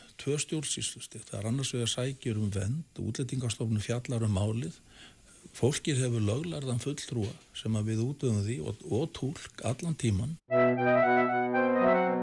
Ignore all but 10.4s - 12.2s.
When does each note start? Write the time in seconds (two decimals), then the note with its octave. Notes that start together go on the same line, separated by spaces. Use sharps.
10.51 B2 E5
10.77 B2 G5
10.86 D#5
10.95 E5
11.02 B2 F#5
11.16 E5
11.28 B2 F#5
11.54 C4 G5
11.75 D#5
11.81 F#3 E5
11.93 F#5
12.06 B2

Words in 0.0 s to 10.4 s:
tvö stjórnsýslustig. Það er annars vegar sækjur um vend, útlettingastofnum fjallar um málið. Fólkið hefur löglarðan fulltrúa sem að við útöðum því og, og tólk allan tíman.